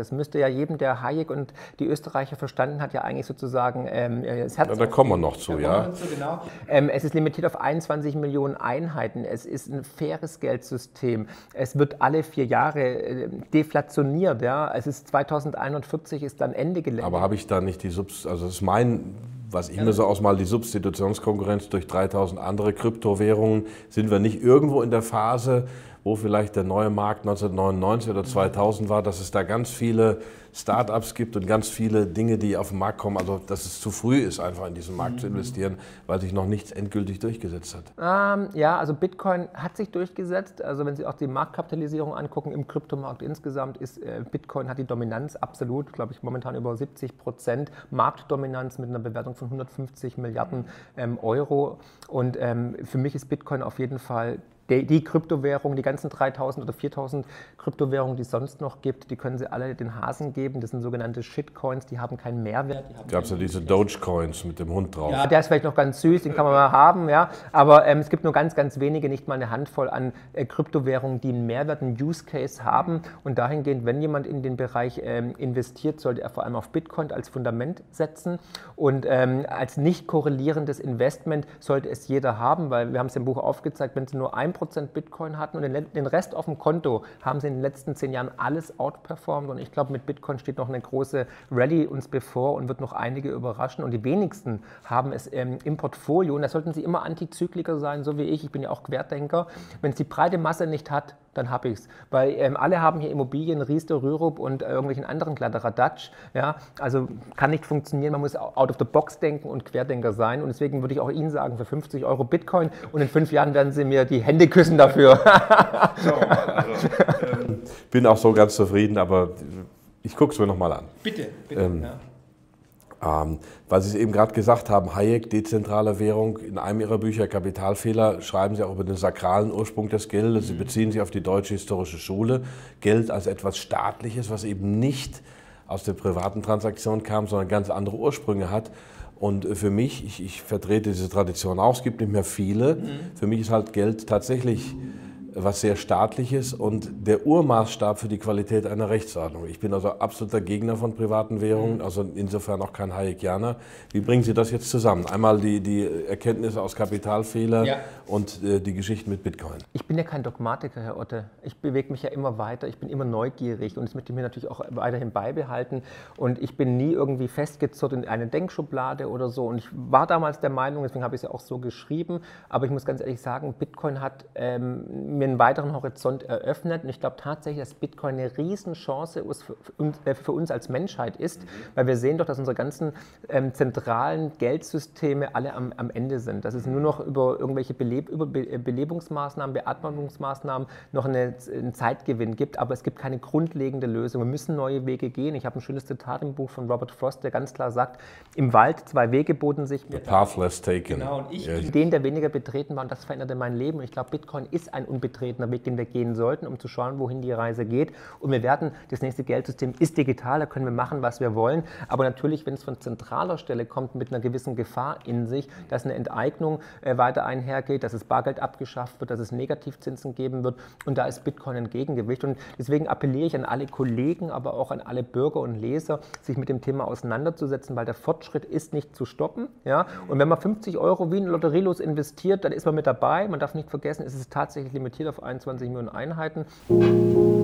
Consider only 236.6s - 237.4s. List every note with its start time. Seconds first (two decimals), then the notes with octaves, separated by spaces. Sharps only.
236.69 A#2 F3 G#3
237.14 A#2 F3 G#3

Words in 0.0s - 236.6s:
Das müsste ja jedem, der Hayek und die Österreicher verstanden hat, ja eigentlich sozusagen ähm, das Herz. Ja, da kommen wir noch zu, ja. Zu, genau. es ist limitiert auf 21 Millionen Einheiten. Einheiten, es ist ein faires Geldsystem, es wird alle vier Jahre äh, deflationiert. Ja? Es ist 2041 ist dann Ende geländet. Aber habe ich da nicht die Subs, also das ist mein, was ich mir so ausmal, die Substitutionskonkurrenz durch 3000 andere Kryptowährungen, sind wir nicht irgendwo in der Phase, wo vielleicht der neue Markt 1999 oder 2000 war, dass es da ganz viele Startups gibt und ganz viele Dinge, die auf den Markt kommen. Also dass es zu früh ist, einfach in diesen Markt zu mhm. investieren, weil sich noch nichts endgültig durchgesetzt hat. Ähm, ja, also Bitcoin hat sich durchgesetzt. Also wenn Sie auch die Marktkapitalisierung angucken im Kryptomarkt insgesamt, ist äh, Bitcoin hat die Dominanz absolut, glaube ich, momentan über 70 Prozent Marktdominanz mit einer Bewertung von 150 Milliarden ähm, Euro. Und ähm, für mich ist Bitcoin auf jeden Fall die, die Kryptowährungen, die ganzen 3000 oder 4000 Kryptowährungen, die es sonst noch gibt, die können Sie alle den Hasen geben. Das sind sogenannte Shitcoins, die haben keinen Mehrwert. Die Gab es ja diese Dogecoins mit dem Hund drauf. Ja, der ist vielleicht noch ganz süß, den kann man mal haben, ja. Aber ähm, es gibt nur ganz, ganz wenige, nicht mal eine Handvoll an äh, Kryptowährungen, die einen Mehrwert, einen Use Case haben. Und dahingehend, wenn jemand in den Bereich ähm, investiert, sollte er vor allem auf Bitcoin als Fundament setzen. Und ähm, als nicht korrelierendes Investment sollte es jeder haben, weil wir haben es im Buch aufgezeigt, wenn Sie nur 1% Bitcoin hatten und den Rest auf dem Konto haben sie in den letzten zehn Jahren alles outperformed. Und ich glaube, mit Bitcoin steht noch eine große Rallye uns bevor und wird noch einige überraschen. Und die wenigsten haben es ähm, im Portfolio. Und da sollten sie immer Antizykliker sein, so wie ich. Ich bin ja auch Querdenker. Wenn es die breite Masse nicht hat, dann habe ich es. Weil ähm, alle haben hier Immobilien, Riester, Rürup und äh, irgendwelchen anderen Kladderadatsch. Ja? Also kann nicht funktionieren. Man muss out of the box denken und Querdenker sein. Und deswegen würde ich auch Ihnen sagen, für 50 Euro Bitcoin und in fünf Jahren werden Sie mir die Hände küssen dafür. so, also, ähm, bin auch so ganz zufrieden, aber ich gucke es mir nochmal an. Bitte, bitte. Ähm, ja. Ähm, weil Sie es eben gerade gesagt haben, Hayek, dezentrale Währung, in einem Ihrer Bücher Kapitalfehler schreiben Sie auch über den sakralen Ursprung des Geldes. Sie mhm. beziehen sich auf die Deutsche Historische Schule. Geld als etwas Staatliches, was eben nicht aus der privaten Transaktion kam, sondern ganz andere Ursprünge hat. Und für mich, ich, ich vertrete diese Tradition auch, es gibt nicht mehr viele. Mhm. Für mich ist halt Geld tatsächlich was sehr staatliches und der Urmaßstab für die Qualität einer Rechtsordnung. Ich bin also absoluter Gegner von privaten Währungen, mhm. also insofern auch kein Hayekianer. Wie bringen Sie das jetzt zusammen? Einmal die, die Erkenntnisse aus Kapitalfehler ja. und äh, die Geschichten mit Bitcoin. Ich bin ja kein Dogmatiker, Herr Otte. Ich bewege mich ja immer weiter, ich bin immer neugierig und das möchte ich mir natürlich auch weiterhin beibehalten. Und ich bin nie irgendwie festgezurrt in eine Denkschublade oder so. Und ich war damals der Meinung, deswegen habe ich es ja auch so geschrieben, aber ich muss ganz ehrlich sagen, Bitcoin hat ähm, mir einen weiteren Horizont eröffnet. Und ich glaube tatsächlich, dass Bitcoin eine Riesenchance für uns, äh, für uns als Menschheit ist, weil wir sehen doch, dass unsere ganzen ähm, zentralen Geldsysteme alle am, am, Ende sind. Dass es nur noch über irgendwelche Beleb über Be Belebungsmaßnahmen, Beatmungsmaßnahmen noch eine, einen Zeitgewinn gibt, aber es gibt keine grundlegende Lösung. Wir müssen neue Wege gehen. Ich habe ein schönes Zitat im Buch von Robert Frost, der ganz klar sagt, im Wald zwei Wege boten sich. The path less taken. Genau, und ich yeah. den, der weniger betreten war und das veränderte mein Leben. Und ich glaube, Bitcoin ist ein unbetretener betretener Weg, den wir gehen sollten, um zu schauen, wohin die Reise geht. Und wir werden, das nächste Geldsystem ist digital, da können wir machen, was wir wollen. Aber natürlich, wenn es von zentraler Stelle kommt, mit einer gewissen Gefahr in sich, dass eine Enteignung äh, weiter einhergeht, dass das Bargeld abgeschafft wird, dass es Negativzinsen geben wird. Und da ist Bitcoin ein Gegengewicht. Und deswegen appelliere ich an alle Kollegen, aber auch an alle Bürger und Leser, sich mit dem Thema auseinanderzusetzen, weil der Fortschritt ist nicht zu stoppen. Ja? Und wenn man 50 Euro wie ein Lotterielos investiert, dann ist man mit dabei. Man darf nicht vergessen, es ist tatsächlich limitiert auf 21 Millionen Einheiten.